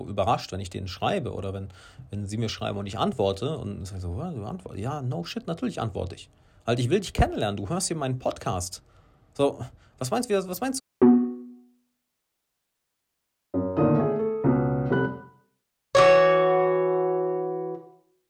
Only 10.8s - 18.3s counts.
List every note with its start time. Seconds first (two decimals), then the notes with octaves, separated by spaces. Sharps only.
11.02 B3 F#4
13.54 F#2
13.77 G1 A#2 D3 D#3 D#6
13.97 A3 G#4
14.19 A4
14.44 C#2 B2
14.90 F1 G3 B5 F#6
15.95 E3 F#4 C#5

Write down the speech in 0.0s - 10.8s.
überrascht, wenn ich denen schreibe oder wenn, wenn sie mir schreiben und ich antworte und ich so, ja, du antwortest. Ja, no shit, natürlich antworte ich. Halt, ich will dich kennenlernen. Du hörst hier meinen Podcast. So, was meinst du, was meinst